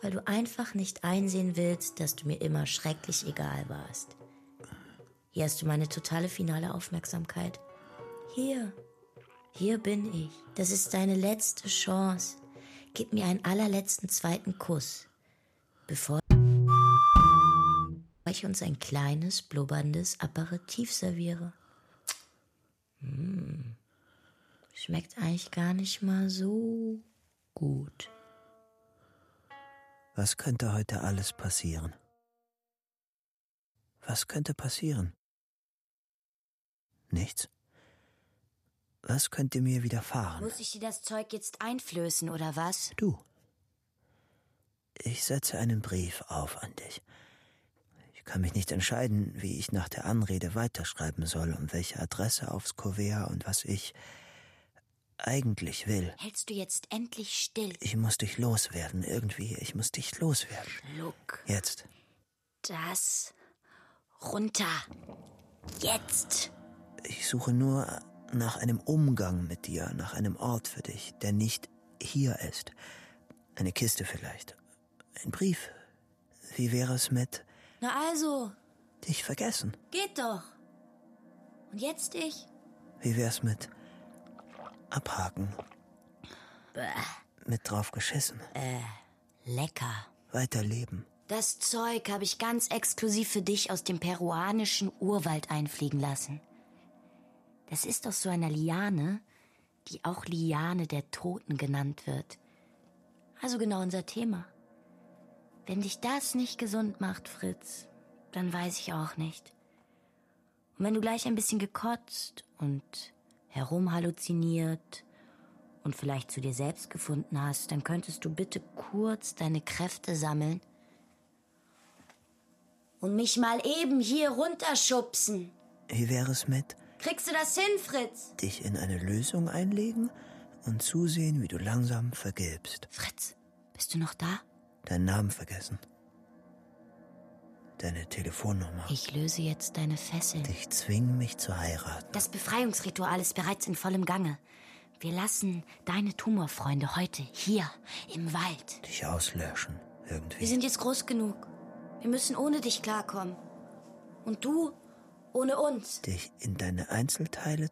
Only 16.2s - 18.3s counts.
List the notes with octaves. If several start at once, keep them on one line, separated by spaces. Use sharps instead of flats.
B2 D#3
D6
E2 D#3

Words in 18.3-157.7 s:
ich uns ein kleines, blubberndes Aperitif serviere. Hm. Schmeckt eigentlich gar nicht mal so gut. Was könnte heute alles passieren? Was könnte passieren? Nichts. Was könnte mir widerfahren? Muss ich dir das Zeug jetzt einflößen, oder was? Du. Ich setze einen Brief auf an dich. Ich kann mich nicht entscheiden, wie ich nach der Anrede weiterschreiben soll und welche Adresse aufs Kuvert und was ich eigentlich will. Hältst du jetzt endlich still? Ich muss dich loswerden, irgendwie. Ich muss dich loswerden. Schluck. Jetzt. Das runter. Jetzt. Ich suche nur nach einem Umgang mit dir, nach einem Ort für dich, der nicht hier ist. Eine Kiste vielleicht. Ein Brief. Wie wäre es mit Na also, dich vergessen? geht doch. Und jetzt ich? Wie wär's mit abhaken? Bäh, Mit drauf geschissen? lecker. Weiterleben? Das Zeug habe ich ganz exklusiv für dich aus dem peruanischen Urwald einfliegen lassen. Das ist aus so einer Liane, die auch Liane der Toten genannt wird. Also genau unser Thema. Wenn dich das nicht gesund macht, Fritz, dann weiß ich auch nicht. Und wenn du gleich ein bisschen gekotzt und herumhalluziniert und vielleicht zu dir selbst gefunden hast, dann könntest du bitte kurz deine Kräfte sammeln und mich mal eben hier runterschubsen. Wie wäre es mit Kriegst du das hin, Fritz? dich in eine Lösung einlegen und zusehen, wie du langsam vergilbst? Fritz, bist du noch da? Deinen Namen vergessen. Deine Telefonnummer. Ich löse jetzt deine Fesseln. Dich zwingen, mich zu heiraten. Das Befreiungsritual ist bereits in vollem Gange. Wir lassen deine Tumorfreunde heute hier im Wald. Dich auslöschen. Wir Irgendwie. sind jetzt groß genug. Wir müssen ohne dich klarkommen. Und du ohne uns. Dich in deine Einzelteile